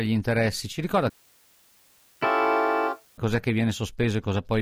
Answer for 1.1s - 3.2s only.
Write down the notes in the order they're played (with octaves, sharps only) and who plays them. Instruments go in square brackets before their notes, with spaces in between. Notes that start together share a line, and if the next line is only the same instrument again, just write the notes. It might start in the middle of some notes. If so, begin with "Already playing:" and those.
[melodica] C#4 F4 G4 [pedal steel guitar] E4 A4 E5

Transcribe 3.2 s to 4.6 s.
cos'è che viene sospeso e cosa poi